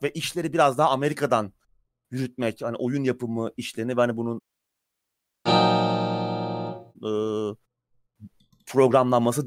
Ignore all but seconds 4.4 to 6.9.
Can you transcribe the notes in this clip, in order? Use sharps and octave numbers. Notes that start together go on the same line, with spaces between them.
A#2 F3 F#3 D#4 G5